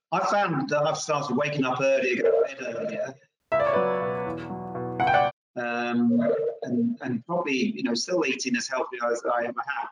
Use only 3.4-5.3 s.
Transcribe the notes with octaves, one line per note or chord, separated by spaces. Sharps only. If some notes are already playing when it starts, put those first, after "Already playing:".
C#2 E5
D5
C#5
F#3 B4 D5
B2
E2
F#3
B2
C#2 F#5
G5
D5 F#5